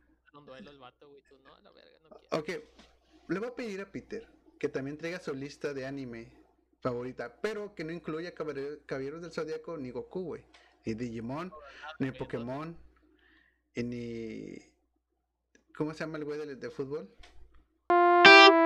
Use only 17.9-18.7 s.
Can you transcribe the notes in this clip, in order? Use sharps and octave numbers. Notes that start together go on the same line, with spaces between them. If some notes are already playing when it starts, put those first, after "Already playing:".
Already playing: F4
E4 G4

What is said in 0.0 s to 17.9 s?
Un duelo el vato, güey. Tú no, a la verga, no quiero. ok, le voy a pedir a Peter que también traiga su lista de anime favorita, pero que no incluya Caballero- Caballeros del Zodíaco ni Goku, güey. Ni Digimon, ni ¿no? Pokémon, y ni... ¿Cómo se llama el güey de, de fútbol?